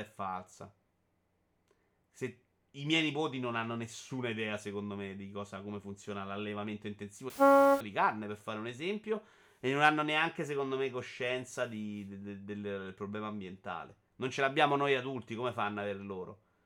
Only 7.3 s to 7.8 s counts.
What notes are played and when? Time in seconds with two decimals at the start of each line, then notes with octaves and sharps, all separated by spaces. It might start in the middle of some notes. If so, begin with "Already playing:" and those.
7.40 C#4